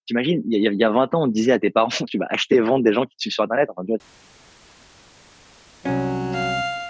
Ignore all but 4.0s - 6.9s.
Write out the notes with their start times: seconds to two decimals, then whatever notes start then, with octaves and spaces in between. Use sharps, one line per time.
5.85 C2 F#3 C#4
6.33 F5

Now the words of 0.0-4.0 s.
T'imagines, il y, a, il y a 20 ans, on disait à tes parents, tu vas acheter et vendre des gens qui te suivent sur Internet, enfin,